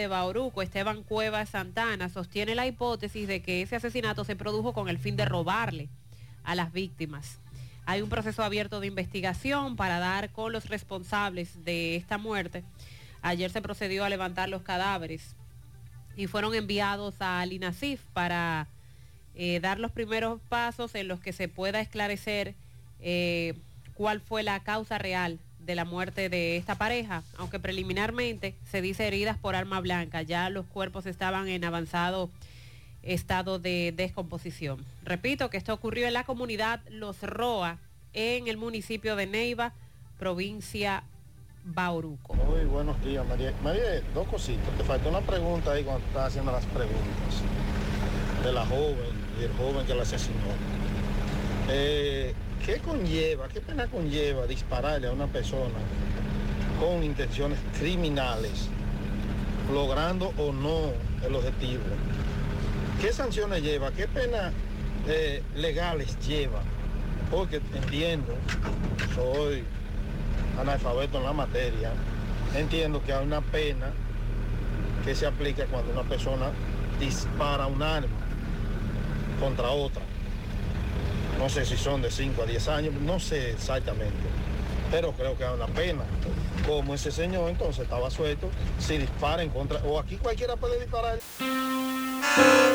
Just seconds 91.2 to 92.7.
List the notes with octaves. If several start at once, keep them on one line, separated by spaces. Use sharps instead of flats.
C4
B3 C#4 D4
G2 C4 F#5 G#5 E6